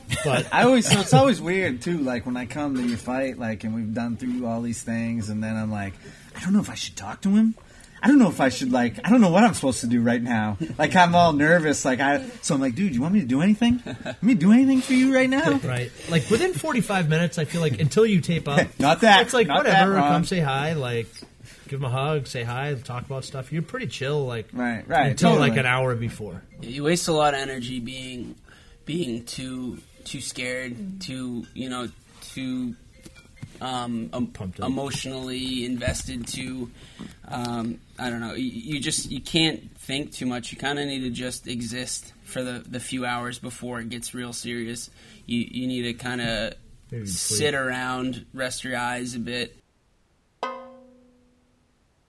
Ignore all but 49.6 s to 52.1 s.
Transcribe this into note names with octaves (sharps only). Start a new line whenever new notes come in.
B3 C5 B5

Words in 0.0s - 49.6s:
but I always so it's always weird too. Like when I come to your fight, like and we've done through all these things, and then I'm like, I don't know if I should talk to him. I don't know if I should like. I don't know what I'm supposed to do right now. Like I'm all nervous. Like I. So I'm like, dude, you want me to do anything? Let me do anything for you right now? right, like within forty five minutes, I feel like until you tape up, Not that. it's like Not whatever. that, come say hi, like give him a hug, say hi, talk about stuff. You're pretty chill, like Right. Right. until totally. like an hour before. you waste a lot of energy being being too too scared too you know too um, um, emotionally invested to um, I don't know. You, you just you can't think too much. You kind of need to just exist for the, the few hours before it gets real serious. You you need to kind of sit around rest your eyes a bit